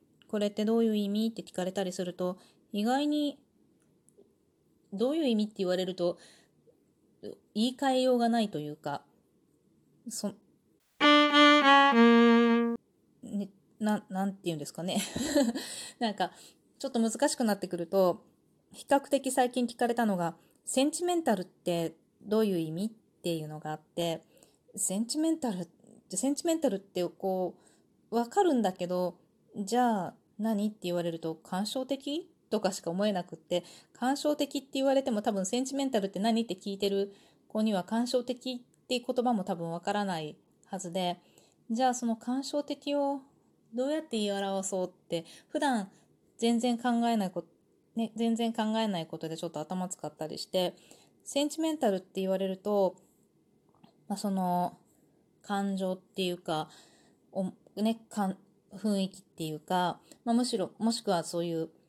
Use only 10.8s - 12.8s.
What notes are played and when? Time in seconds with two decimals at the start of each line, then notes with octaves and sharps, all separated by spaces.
11.01 D4
11.32 D4
11.64 C#4
11.94 A#3